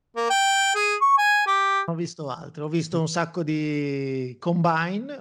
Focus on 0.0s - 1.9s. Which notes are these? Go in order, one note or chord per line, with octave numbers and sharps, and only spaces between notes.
A#3
G5
G#4
C#6
G#5
G4